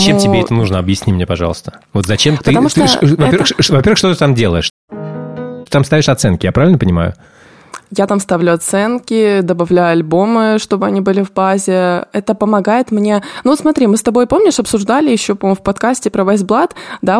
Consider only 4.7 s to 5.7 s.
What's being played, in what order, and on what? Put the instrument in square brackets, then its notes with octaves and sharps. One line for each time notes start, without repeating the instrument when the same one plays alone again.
[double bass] D#3 [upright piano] G#3
[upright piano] B3
B3